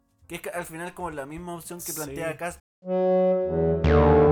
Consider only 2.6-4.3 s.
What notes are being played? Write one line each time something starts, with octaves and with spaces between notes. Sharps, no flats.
F#3
E2
D#2 D3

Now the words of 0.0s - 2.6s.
Que es al final como la misma opción que plantea sí.